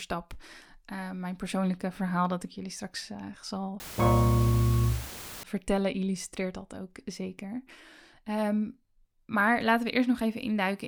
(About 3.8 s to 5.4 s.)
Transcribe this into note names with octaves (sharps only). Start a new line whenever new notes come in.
C2 A#2 C#6